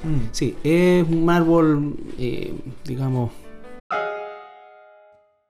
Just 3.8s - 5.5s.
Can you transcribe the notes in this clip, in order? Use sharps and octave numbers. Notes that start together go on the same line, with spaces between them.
G#4 D#5 F5 F#5 D#6 E6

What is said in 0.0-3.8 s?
Mm. Sí, es un árbol, eh, digamos,